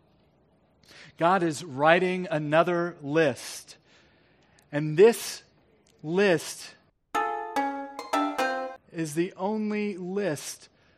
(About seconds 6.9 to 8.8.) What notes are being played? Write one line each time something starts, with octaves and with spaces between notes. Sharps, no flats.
F4 G#4 A4
C#4
C6
D4 G4 E5 F5
C4 F4 C5